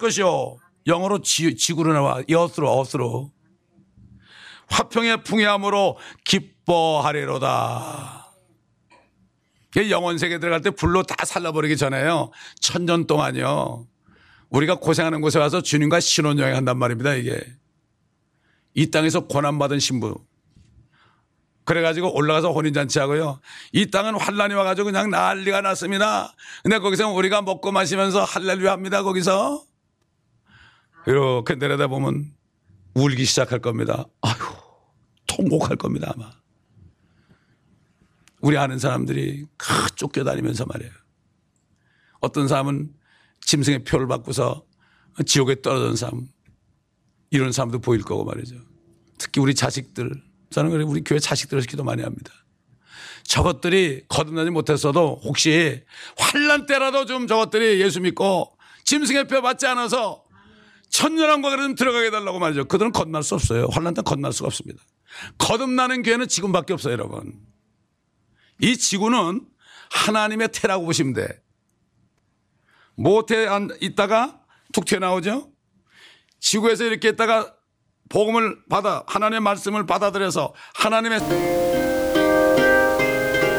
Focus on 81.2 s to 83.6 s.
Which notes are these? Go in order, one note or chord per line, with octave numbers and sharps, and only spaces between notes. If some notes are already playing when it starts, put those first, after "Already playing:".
Already playing: D3 A#3 D#4
F3 F4
C4 D#4
F3 D#4 G4
G#3 C4 D#4 G4 A#4
C3 G#4 C5
C5
F3 G#3 G4 A#4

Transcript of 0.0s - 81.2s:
것이요. 영어로 지, 지구로 나와. 여스로 어스로. 화평의 풍요함으로 기뻐하리로다. 영원 세계 들어갈 때 불로 다 살라버리기 전에요. 천년 동안요. 우리가 고생하는 곳에 와서 주님과 신혼여행 한단 말입니다, 이게. 이 땅에서 고난받은 신부. 그래가지고 올라가서 혼인잔치하고요. 이 땅은 환란이 와가지고 그냥 난리가 났습니다. 근데 거기서 우리가 먹고 마시면서 할렐루야 합니다, 거기서. 이렇게 내려다 보면 울기 시작할 겁니다. 아유, 통곡할 겁니다, 아마. 우리 아는 사람들이 쫓겨다니면서 말이에요. 어떤 사람은 짐승의 표를 받고서 지옥에 떨어진 사람, 이런 사람도 보일 거고 말이죠. 특히 우리 자식들, 저는 그래 우리 교회 자식들에서 기도 많이 합니다. 저것들이 거듭나지 못했어도 혹시 환란 때라도 좀 저것들이 예수 믿고 짐승의 표 받지 않아서 천년왕국에 좀 들어가게 해달라고 말이죠. 그들은 거듭날 수 없어요. 환란 때 거듭날 수가 없습니다. 거듭나는 교회는 지금밖에 없어요, 여러분. 이 지구는 하나님의 태라고 보시면 돼. 모태 있다가 툭 튀어나오죠? 지구에서 이렇게 있다가 복음을 받아 하나님의 말씀을 받아들여서 하나님의